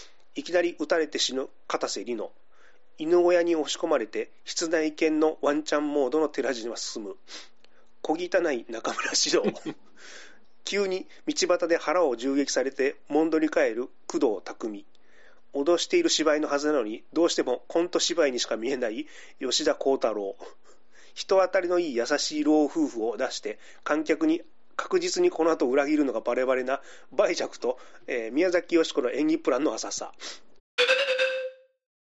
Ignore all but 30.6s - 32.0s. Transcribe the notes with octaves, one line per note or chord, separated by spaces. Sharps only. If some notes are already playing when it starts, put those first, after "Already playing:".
B4
C5
C#5
C5
C5